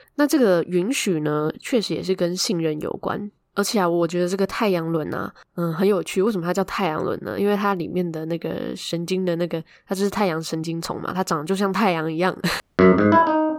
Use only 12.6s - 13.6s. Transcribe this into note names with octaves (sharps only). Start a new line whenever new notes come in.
F#2
G#2
E4
D#4